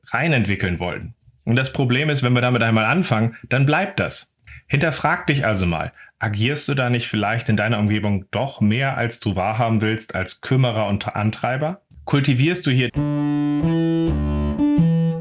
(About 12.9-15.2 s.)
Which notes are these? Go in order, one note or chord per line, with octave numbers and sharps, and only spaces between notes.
D3
E3
D2
D4
E3